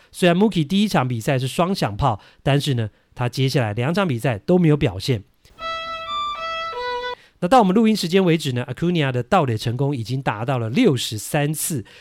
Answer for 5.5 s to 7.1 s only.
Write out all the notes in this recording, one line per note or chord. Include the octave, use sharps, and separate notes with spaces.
E5
D6
E5
B4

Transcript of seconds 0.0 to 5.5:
虽然 Mookie 第一场比赛是双响炮，但是呢。他接下来两场比赛都没有表现，